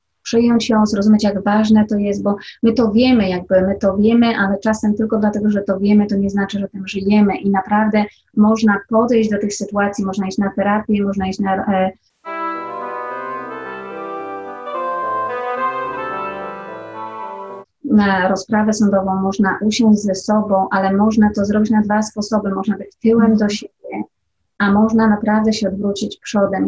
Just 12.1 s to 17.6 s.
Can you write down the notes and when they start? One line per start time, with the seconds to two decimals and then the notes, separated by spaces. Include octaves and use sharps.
12.26 G3 E4
12.54 B2
12.67 F4
12.81 B3
13.09 C3 C5
13.36 C2
13.49 A4
13.64 G3
13.91 E3 G4
14.18 G2
14.46 B3
14.66 D5
14.74 F3 C5
15.01 A2
15.28 B3
15.56 C3 C5
15.84 D2
15.92 B4
15.97 A4
16.11 G3
16.39 F3 B4
16.67 A2
16.94 A3
17.21 G3
17.49 B2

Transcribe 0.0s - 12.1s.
przyjąć ją, zrozumieć, jak ważne to jest, bo my to wiemy, jakby my to wiemy, ale czasem tylko dlatego, że to wiemy, to nie znaczy, że tym żyjemy i naprawdę można podejść do tych sytuacji, można iść na terapię, można iść na, e,